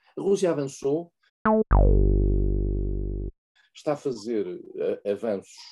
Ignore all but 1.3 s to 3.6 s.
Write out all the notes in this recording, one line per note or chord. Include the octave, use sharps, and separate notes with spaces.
A3
G1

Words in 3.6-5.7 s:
está a fazer uh, avanços,